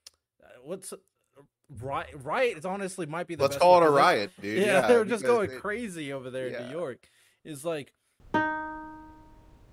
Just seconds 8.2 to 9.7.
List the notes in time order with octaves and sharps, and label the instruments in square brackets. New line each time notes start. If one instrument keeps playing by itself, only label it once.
[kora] D#4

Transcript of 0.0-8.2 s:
uh what's riot riot is honestly might be the let's call it a riot dude yeah, yeah, they're just going it, crazy over there yeah. in new york is like